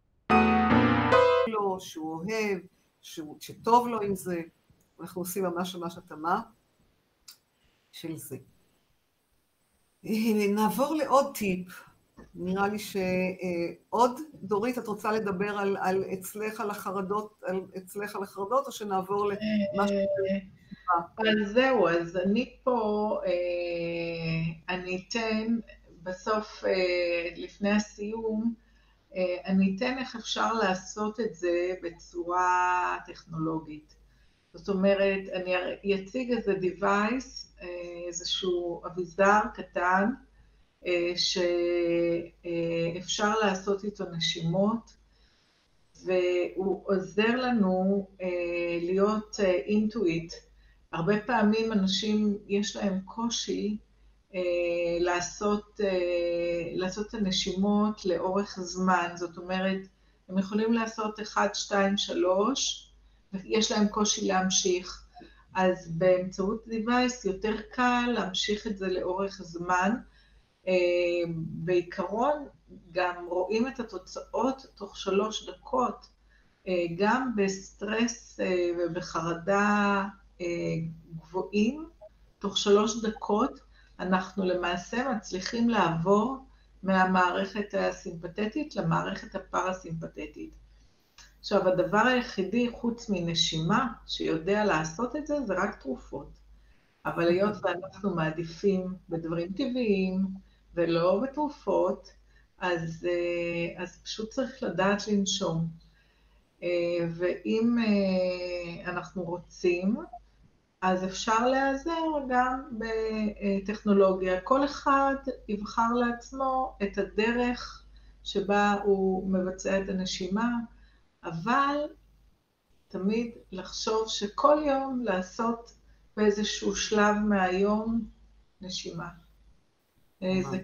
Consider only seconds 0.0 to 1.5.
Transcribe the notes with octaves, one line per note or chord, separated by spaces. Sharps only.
E2 A3 F#4 F#5 D#6 D#7
F2 A#2 A#3 B3 D4
B4 C5 E5 C6 D#6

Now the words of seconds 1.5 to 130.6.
לו, שהוא אוהב, שהוא, שטוב לו עם זה. אנחנו עושים ממש ממש התאמה של זה. נעבור לעוד טיפ. נראה לי שעוד, דורית, את רוצה לדבר על, על אצלך על החרדות, על אצלך על החרדות, או שנעבור למשהו... אז זהו, אז אני פה, אה, אני אתן בסוף, אה, לפני הסיום, אה, אני אתן איך אפשר לעשות את זה בצורה טכנולוגית. זאת אומרת, אני אציג איזה device, איזשהו אביזר קטן, שאפשר לעשות איתו נשימות, והוא עוזר לנו להיות אינטואיט הרבה פעמים אנשים, יש להם קושי אה, לעשות, אה, לעשות את הנשימות לאורך זמן, זאת אומרת, הם יכולים לעשות 1, 2, 3, ויש להם קושי להמשיך. אז באמצעות device יותר קל להמשיך את זה לאורך זמן. אה, בעיקרון גם רואים את התוצאות תוך שלוש דקות, אה, גם בסטרס אה, ובחרדה גבוהים, תוך שלוש דקות אנחנו למעשה מצליחים לעבור מהמערכת הסימפתטית למערכת הפרסימפתטית. עכשיו, הדבר היחידי חוץ מנשימה שיודע לעשות את זה, זה רק תרופות. אבל היות ואנחנו מעדיפים בדברים טבעיים ולא בתרופות, אז, אה, אז פשוט צריך לדעת לנשום. אה, ואם אנחנו רוצים, אז אפשר להיעזר גם בטכנולוגיה. כל אחד יבחר לעצמו את הדרך שבה הוא מבצע את הנשימה, אבל תמיד לחשוב שכל יום לעשות באיזשהו שלב מהיום נשימה. זה